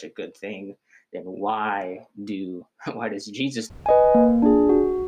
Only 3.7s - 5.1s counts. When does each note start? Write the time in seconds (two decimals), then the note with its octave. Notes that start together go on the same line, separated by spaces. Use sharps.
3.86 B4 D#5 G#5
4.15 A#3
4.42 D4 F4 G#4
4.69 F#4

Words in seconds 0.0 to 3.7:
a good thing, then why do why does Jesus